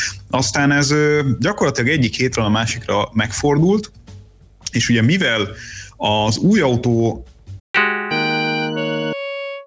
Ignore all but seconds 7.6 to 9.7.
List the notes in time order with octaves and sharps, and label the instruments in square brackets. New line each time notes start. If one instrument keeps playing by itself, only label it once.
[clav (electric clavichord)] G#3 F#4 G4
[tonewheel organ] D#3 A#3 F#6 [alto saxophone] G5
[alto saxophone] C#5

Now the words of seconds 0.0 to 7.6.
Aztán ez gyakorlatilag egyik hétről a másikra megfordult, és ugye mivel az új autó